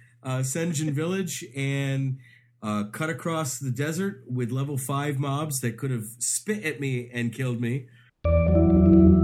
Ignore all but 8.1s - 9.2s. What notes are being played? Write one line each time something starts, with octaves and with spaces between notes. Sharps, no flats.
E2 D5
F#3
E4
E2
E4
E2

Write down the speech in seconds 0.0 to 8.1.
uh, Sen'jin Village and uh, cut across the desert with level five mobs that could have spit at me and killed me.